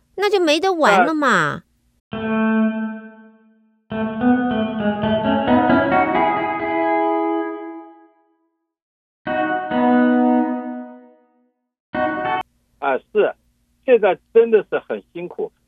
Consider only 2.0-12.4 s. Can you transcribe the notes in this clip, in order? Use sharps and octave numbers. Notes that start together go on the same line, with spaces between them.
A3
A3
B3
A3
G#3
A3
A3 C#4
B3 D#4
C#4 E4
D#4 F#4
E4 G#4
E4 G#4
E4 G#4
D#4 F#4
B3 D#4
D#4 F#4
F#4 A4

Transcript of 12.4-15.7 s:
啊，是，现在真的是很辛苦。